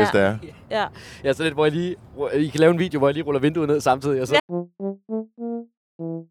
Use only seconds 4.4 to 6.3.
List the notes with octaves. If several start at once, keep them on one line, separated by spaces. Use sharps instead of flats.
F3
G3
A3
A#3
E3